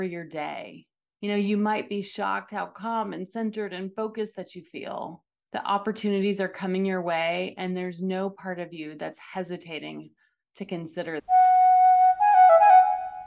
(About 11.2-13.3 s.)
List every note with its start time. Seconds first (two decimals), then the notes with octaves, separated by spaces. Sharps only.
11.30 F#5
12.20 G#5
12.34 F#5
12.49 E5
12.60 G#5
12.70 F#5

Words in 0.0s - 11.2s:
your day? You know, you might be shocked how calm and centered and focused that you feel. The opportunities are coming your way, and there's no part of you that's hesitating to consider